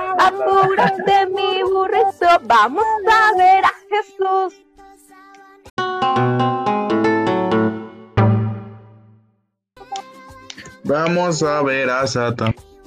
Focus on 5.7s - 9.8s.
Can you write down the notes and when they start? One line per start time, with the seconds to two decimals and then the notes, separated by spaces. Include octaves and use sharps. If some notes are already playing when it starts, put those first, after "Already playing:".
5.78 F#4
6.02 C4
6.16 B2
6.39 C4
6.66 G#3
6.90 A2
7.04 A4
7.27 F#3
7.51 A2
8.17 A2 G3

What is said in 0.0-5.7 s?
apúrate mi burrito, vamos a ver a Jesús.